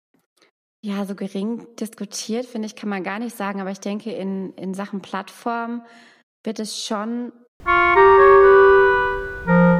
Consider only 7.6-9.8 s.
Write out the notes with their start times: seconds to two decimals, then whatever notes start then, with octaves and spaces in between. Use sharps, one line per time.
7.67 F4 C#6
7.96 G4 A#5
8.18 C#5
8.43 B4
9.47 F3 A#4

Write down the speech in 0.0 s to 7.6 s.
Ja, so gering diskutiert, finde ich, kann man gar nicht sagen, aber ich denke, in, in Sachen Plattform wird es schon